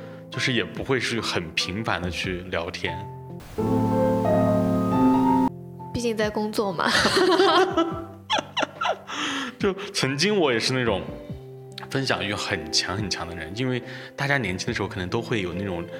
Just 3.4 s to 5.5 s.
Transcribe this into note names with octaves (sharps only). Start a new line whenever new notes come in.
A2 F#3 C4 A4
C5
A2 F#3 C4 D#5
C3 F#3 C4 A5
A#5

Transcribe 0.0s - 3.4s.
就是也不会是很频繁的去聊天，